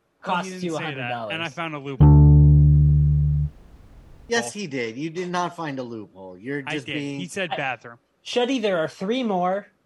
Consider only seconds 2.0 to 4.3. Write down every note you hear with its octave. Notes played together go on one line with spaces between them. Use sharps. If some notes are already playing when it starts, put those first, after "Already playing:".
D2 D4